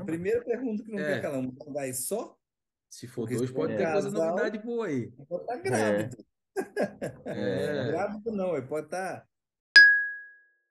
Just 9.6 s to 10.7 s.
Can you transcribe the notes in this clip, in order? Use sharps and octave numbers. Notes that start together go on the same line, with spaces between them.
G#6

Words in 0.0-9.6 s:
Caramba. Primeira pergunta que não quer É, calar, um bangai só? se for Porque dois, pode É, ter coisa casal, novidade boa aí. pode estar é, grávido. é. É, Grávido não, ele pode estar